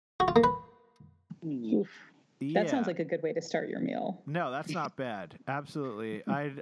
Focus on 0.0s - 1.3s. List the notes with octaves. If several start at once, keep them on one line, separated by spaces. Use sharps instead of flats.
F#4
F4
A#3
B4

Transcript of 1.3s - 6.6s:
Oof. That sounds like a good way to start your meal. No, that's not bad. Absolutely, I'd